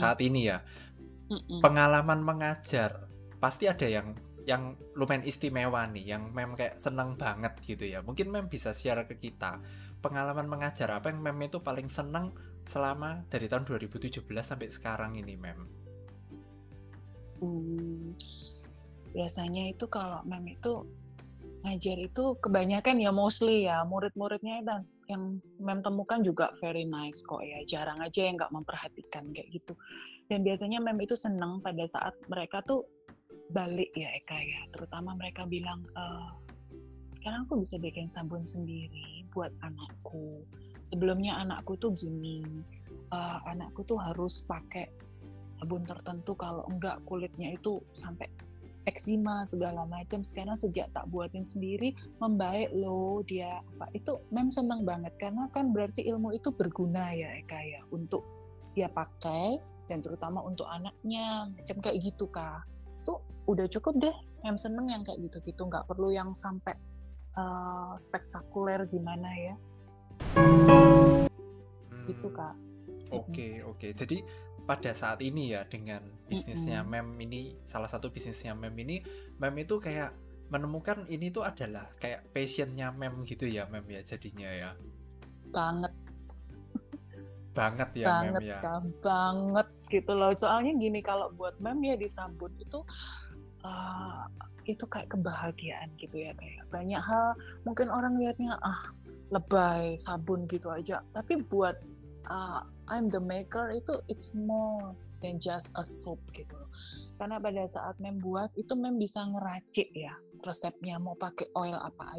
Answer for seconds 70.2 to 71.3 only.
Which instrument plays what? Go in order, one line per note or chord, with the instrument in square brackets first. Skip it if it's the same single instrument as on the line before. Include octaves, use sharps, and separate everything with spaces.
[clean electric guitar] D2 E3 [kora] C#5
[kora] C#4 E4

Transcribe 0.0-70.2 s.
saat ini ya, mm pengalaman mengajar pasti ada yang yang lumayan istimewa nih, yang mem kayak seneng banget gitu ya. Mungkin mem bisa share ke kita pengalaman mengajar apa yang mem itu paling seneng selama dari tahun 2017 sampai sekarang ini mem. Hmm, biasanya itu kalau mem itu ngajar itu kebanyakan ya mostly ya murid-muridnya dan yang mem temukan juga very nice kok ya. Jarang aja yang nggak memperhatikan kayak gitu. Dan biasanya mem itu seneng pada saat mereka tuh balik ya Eka ya. Terutama mereka bilang e, sekarang aku bisa bikin sabun sendiri buat anakku. Sebelumnya anakku tuh gini uh, anakku tuh harus pakai sabun tertentu. Kalau enggak kulitnya itu sampai eksima segala macam. Sekarang sejak tak buatin sendiri membaik loh dia. Apa itu mem seneng banget. Karena kan berarti ilmu itu berguna ya Eka ya. Untuk dia pakai dan terutama untuk anaknya. Macam kayak gitu kak. Tuh udah cukup deh yang seneng yang kayak gitu-gitu nggak perlu yang sampai uh, spektakuler gimana ya.